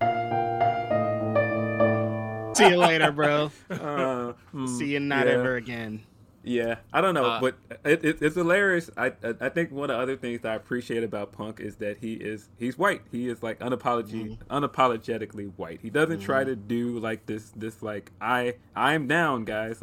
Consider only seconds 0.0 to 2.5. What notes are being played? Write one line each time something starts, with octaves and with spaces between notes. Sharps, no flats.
A#2 F5
A#2 G5
A#2 F5
A2 D#5
A2
D5
A2
A2 D5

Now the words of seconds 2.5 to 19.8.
See you later, bro. Uh, mm, See you not yeah. ever again. Yeah, I don't know, Uh, but it, it, it's hilarious. I, I I think one of the other things that I appreciate about Punk is that he is he's white. He is like unapologetic, mm-hmm. unapologetically white. He doesn't try mm-hmm. to do like this this like I I'm down, guys.